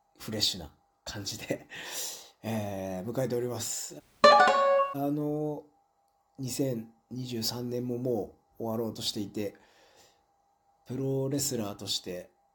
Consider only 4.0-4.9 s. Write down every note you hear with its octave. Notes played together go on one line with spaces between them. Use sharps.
D5
G#5
F#5
C#5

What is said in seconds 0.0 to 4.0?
フレッシュな感じで、えー、迎えております。